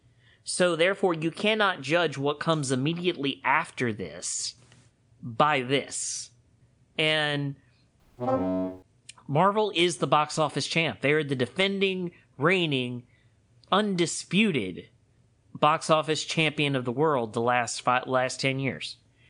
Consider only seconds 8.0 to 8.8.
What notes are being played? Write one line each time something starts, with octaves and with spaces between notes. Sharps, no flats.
B2
C4
F#2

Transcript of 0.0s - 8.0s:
So therefore, you cannot judge what comes immediately after this by this. And